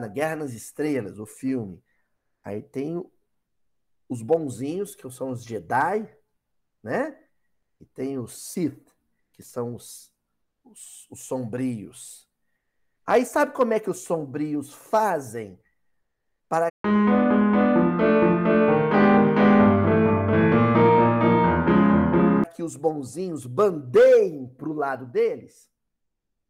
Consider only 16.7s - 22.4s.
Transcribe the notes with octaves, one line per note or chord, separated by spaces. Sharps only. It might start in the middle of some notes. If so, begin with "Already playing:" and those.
G#3
B3 D4
G#3
B3 D4
F3
A3 D4
F3
A3 D4
D#3
G#3 B3 D4 G4
D#3
G#3 B3 D4 G4
G2
E3 A3
G2
E3 A3
A#2
F3 A#3 D#4
A#2
F3 A#3 D#4
E2
C#3 F3 G#3
E2
C#3 F3 G#3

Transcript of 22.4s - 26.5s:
que os bonzinhos bandeiem para o lado deles?